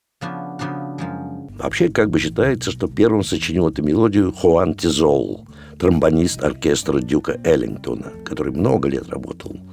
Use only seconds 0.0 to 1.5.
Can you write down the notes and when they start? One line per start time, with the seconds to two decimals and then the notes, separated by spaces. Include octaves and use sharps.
0.21 C#3 F3 B3 D4 F#4
0.59 C#3 F3 B3 D4 F#4
0.98 F#2 F3 G#3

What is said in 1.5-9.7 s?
Вообще, как бы считается, что первым сочинил эту мелодию Хуан Тизол, тромбонист оркестра Дюка Эллингтона, который много лет работал